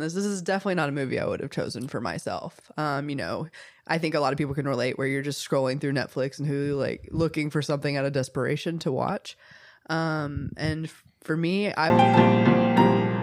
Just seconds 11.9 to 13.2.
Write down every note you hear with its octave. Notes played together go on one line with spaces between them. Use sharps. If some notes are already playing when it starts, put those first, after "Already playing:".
Already playing: C2 A#2 F3 A5
G5
C2 A#2 F3 A5
C2 A#2 F3
C2 A#2 F3 A#5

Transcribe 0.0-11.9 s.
this. This is definitely not a movie I would have chosen for myself. Um, you know, I think a lot of people can relate where you're just scrolling through Netflix and who like looking for something out of desperation to watch. Um, and for me, I